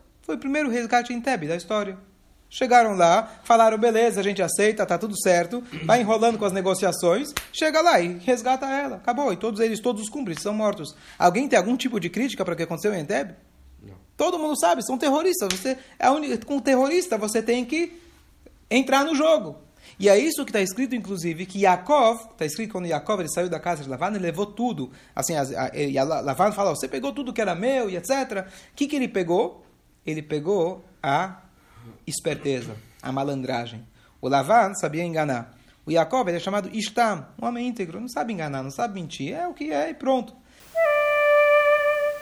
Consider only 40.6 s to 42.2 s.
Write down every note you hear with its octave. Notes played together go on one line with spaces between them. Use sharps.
E5
D5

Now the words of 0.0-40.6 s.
Foi o primeiro resgate em Tebe da história. Chegaram lá, falaram, beleza, a gente aceita, tá tudo certo, vai enrolando com as negociações, chega lá e resgata ela, acabou. E todos eles, todos os cúmplices, são mortos. Alguém tem algum tipo de crítica para o que aconteceu em Entebbe? Não. Todo mundo sabe, são terroristas. Você é única, com terrorista você tem que entrar no jogo. E é isso que está escrito, inclusive, que Yaakov, está escrito quando Yaakov ele saiu da casa de Lavan, ele levou tudo. Assim, a, a, a Lavan fala, você pegou tudo que era meu e etc. O que, que ele pegou? Ele pegou a esperteza, a malandragem. O Lavan sabia enganar. O Jacob é chamado Ishtam, um homem íntegro, não sabe enganar, não sabe mentir, é o que é e pronto.